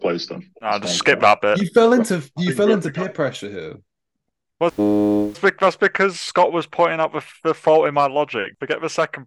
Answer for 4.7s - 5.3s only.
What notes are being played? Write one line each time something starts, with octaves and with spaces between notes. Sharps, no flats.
G#2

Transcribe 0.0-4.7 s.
place then. Nah, just skip that bit. you fell into you fell into peer pressure here. Well,